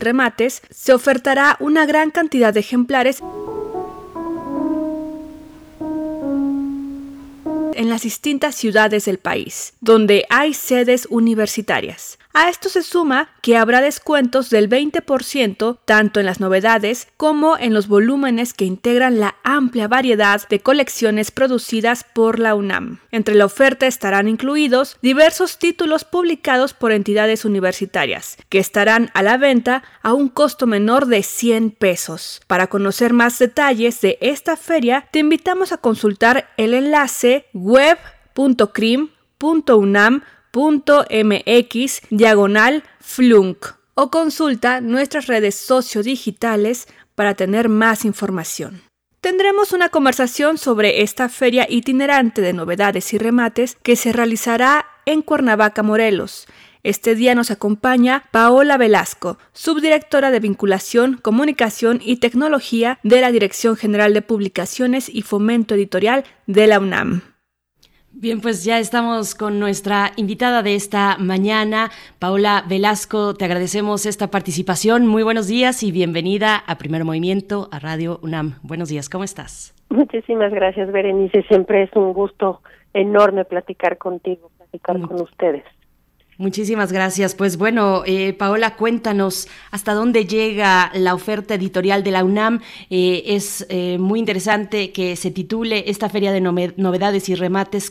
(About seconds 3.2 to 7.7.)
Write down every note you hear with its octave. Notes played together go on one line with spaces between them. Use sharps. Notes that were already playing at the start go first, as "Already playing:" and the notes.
Already playing: E4 F#4
G#4
A4
G#4
F#4
E4
E4
E4
C#4
D#4
D#4
C#4
D#4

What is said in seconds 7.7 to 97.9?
en las distintas ciudades del país, donde hay sedes universitarias. A esto se suma que habrá descuentos del 20% tanto en las novedades como en los volúmenes que integran la amplia variedad de colecciones producidas por la UNAM. Entre la oferta estarán incluidos diversos títulos publicados por entidades universitarias, que estarán a la venta a un costo menor de 100 pesos. Para conocer más detalles de esta feria, te invitamos a consultar el enlace web.crim.unam .mx diagonal flunk o consulta nuestras redes sociodigitales para tener más información. Tendremos una conversación sobre esta feria itinerante de novedades y remates que se realizará en Cuernavaca, Morelos. Este día nos acompaña Paola Velasco, subdirectora de Vinculación, Comunicación y Tecnología de la Dirección General de Publicaciones y Fomento Editorial de la UNAM. Bien, pues ya estamos con nuestra invitada de esta mañana, Paola Velasco. Te agradecemos esta participación. Muy buenos días y bienvenida a Primer Movimiento, a Radio UNAM. Buenos días, ¿cómo estás? Muchísimas gracias, Berenice. Siempre es un gusto enorme platicar contigo, platicar con ustedes. Muchísimas gracias. Pues bueno, eh, Paola, cuéntanos hasta dónde llega la oferta editorial de la UNAM. Eh, es eh, muy interesante que se titule esta feria de novedades y remates